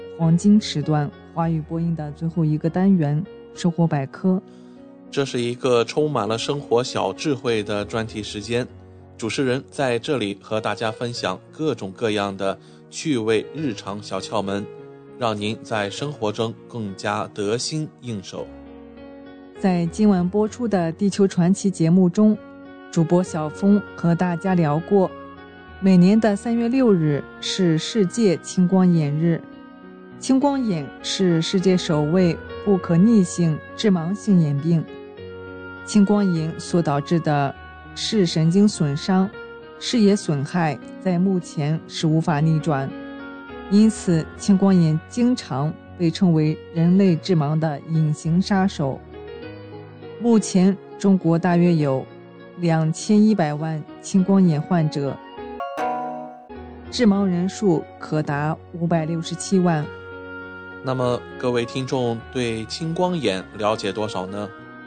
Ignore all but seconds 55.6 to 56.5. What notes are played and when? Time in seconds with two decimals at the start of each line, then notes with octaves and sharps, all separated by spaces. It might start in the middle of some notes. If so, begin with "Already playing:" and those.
Already playing: C#5 F5
55.77 D#3 F#3 B3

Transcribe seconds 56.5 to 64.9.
致盲人数可达五百六十七万。那么，各位听众对青光眼了解多少呢？